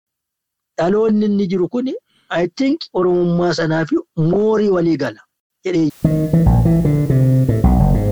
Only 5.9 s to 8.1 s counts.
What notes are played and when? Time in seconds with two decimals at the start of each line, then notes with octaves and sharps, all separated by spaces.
6.04 D#3
6.33 E3
6.46 A#1
6.65 E3
6.85 D3
7.10 C3
7.48 A2
7.64 B1
7.79 F#1
7.94 G#2